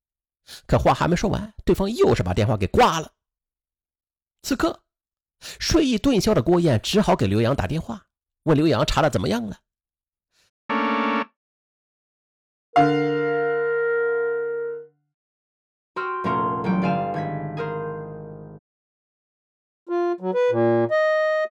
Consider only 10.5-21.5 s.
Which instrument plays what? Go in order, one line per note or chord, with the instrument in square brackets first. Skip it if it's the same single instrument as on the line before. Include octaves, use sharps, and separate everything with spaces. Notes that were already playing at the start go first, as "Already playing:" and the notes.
[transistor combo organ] A3 A#3 C#4 D4
[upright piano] D3 F5 [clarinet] A#4
[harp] F#4 C5 G5 C6 E6 F6
F1 A#2 A3 C#4 A#4 C6
A1 F#3 G3 G5
G1 D5 F5 G#5 E7
G#1 G#6 B6
G#4 A#4 C5
[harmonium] F4
F#3
B4
A#2
D#5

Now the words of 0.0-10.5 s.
可话还没说完，对方又是把电话给挂了。此刻，睡意顿消的郭燕只好给刘洋打电话，问刘洋查的怎么样了。